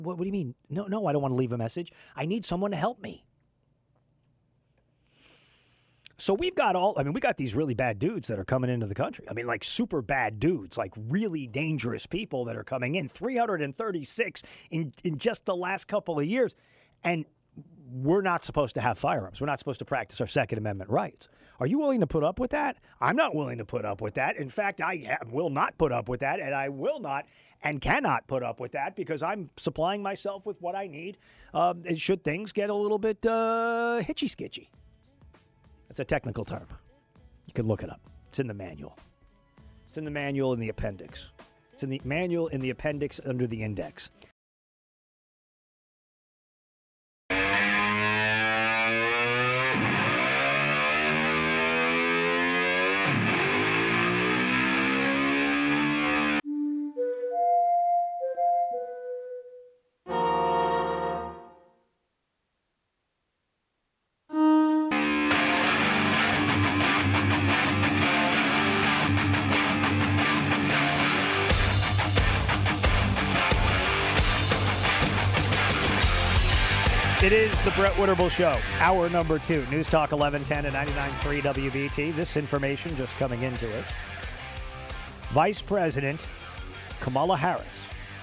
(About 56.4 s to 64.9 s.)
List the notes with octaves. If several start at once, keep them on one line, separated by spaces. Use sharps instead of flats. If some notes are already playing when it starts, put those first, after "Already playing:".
D4
B4
F5
C5
F5
B4
D#2 F3 F#4 A#4
D#4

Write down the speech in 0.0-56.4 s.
What, what do you mean? No, no, I don't want to leave a message. I need someone to help me. So we've got all, I mean, we got these really bad dudes that are coming into the country. I mean, like super bad dudes, like really dangerous people that are coming in. 336 in, in just the last couple of years. And we're not supposed to have firearms. We're not supposed to practice our Second Amendment rights. Are you willing to put up with that? I'm not willing to put up with that. In fact, I will not put up with that, and I will not and cannot put up with that because I'm supplying myself with what I need. Um, should things get a little bit uh, hitchy skitchy? That's a technical term. You can look it up. It's in the manual. It's in the manual in the appendix. It's in the manual in the appendix under the index.